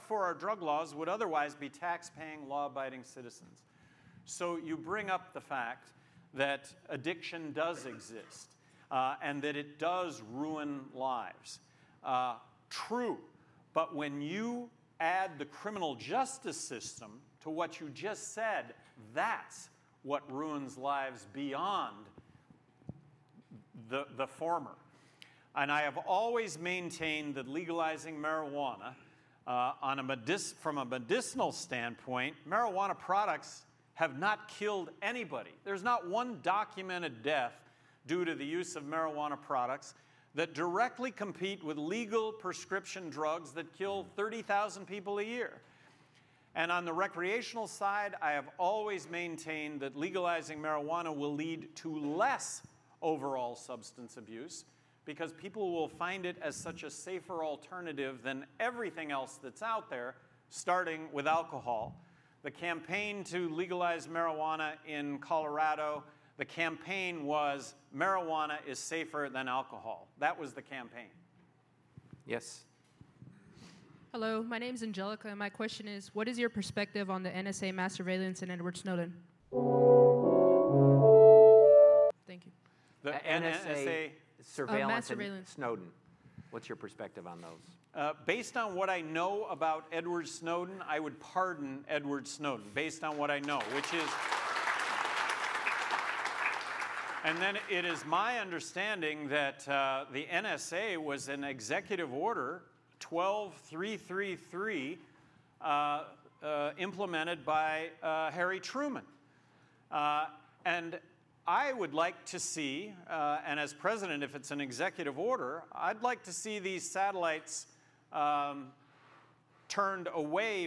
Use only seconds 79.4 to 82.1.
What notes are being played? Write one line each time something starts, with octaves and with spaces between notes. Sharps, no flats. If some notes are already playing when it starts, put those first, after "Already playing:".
C#3 B3 G4 B4
F#3 C#4 D4 E4 C5 C#5
C#3
A4 E5
D5